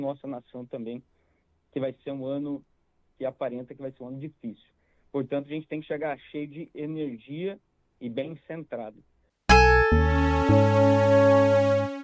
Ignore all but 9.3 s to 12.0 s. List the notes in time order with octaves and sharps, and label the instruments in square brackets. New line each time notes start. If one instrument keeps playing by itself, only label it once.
[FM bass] B1 [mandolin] A4 G#5
[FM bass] D#2 [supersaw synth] C#4
[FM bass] G#2 [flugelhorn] C#5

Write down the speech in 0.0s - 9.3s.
nossa nação também, que vai ser um ano que aparenta que vai ser um ano difícil. Portanto, a gente tem que chegar cheio de energia e bem centrado.